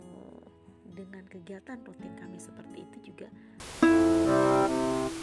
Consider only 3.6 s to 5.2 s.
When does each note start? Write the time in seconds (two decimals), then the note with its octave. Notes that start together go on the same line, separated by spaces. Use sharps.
3.82 F2 E4
4.24 C3 G3 C4
4.66 C3